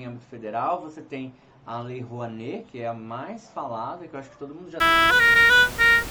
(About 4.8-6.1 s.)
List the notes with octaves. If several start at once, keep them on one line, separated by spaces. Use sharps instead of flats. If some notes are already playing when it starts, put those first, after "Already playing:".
Already playing: E4
B4
A#4
A#4
B4
A#4